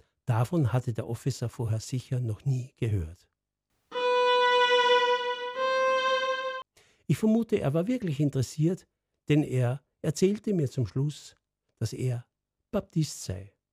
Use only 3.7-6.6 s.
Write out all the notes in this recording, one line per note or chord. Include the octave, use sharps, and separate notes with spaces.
B4
C5